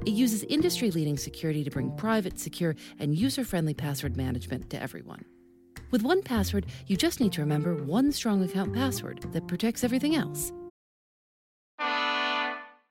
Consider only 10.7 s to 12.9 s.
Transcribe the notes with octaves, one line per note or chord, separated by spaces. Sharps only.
A3 B3 D4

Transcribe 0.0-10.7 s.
It uses industry leading security to bring private, secure, and user friendly password management to everyone. With 1Password, you just need to remember one strong account password that protects everything else.